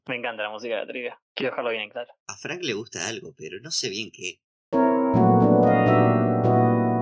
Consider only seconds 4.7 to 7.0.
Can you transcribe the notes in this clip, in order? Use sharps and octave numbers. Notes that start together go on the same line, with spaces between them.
C4 E4 A#4 C#5
A#2 F3 F#3 A3 B3 F#4
B3 D4 B4
D#5 F5
A#2 D4 D#4 F#4 G4 E5
A#2 G3 E4 F#4 B4 D#5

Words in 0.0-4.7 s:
Me encanta la música de la trivia. Quiero dejarlo bien en claro. A Frank le gusta algo, pero no sé bien qué.